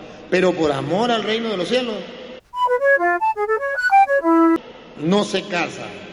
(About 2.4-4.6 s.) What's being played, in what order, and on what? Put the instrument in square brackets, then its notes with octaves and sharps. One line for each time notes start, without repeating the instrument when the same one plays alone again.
[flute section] B5
B4
C#5
F4
A5
G#4
A4
C#5
F#6
G5
C#5
E4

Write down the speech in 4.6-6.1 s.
no se casan.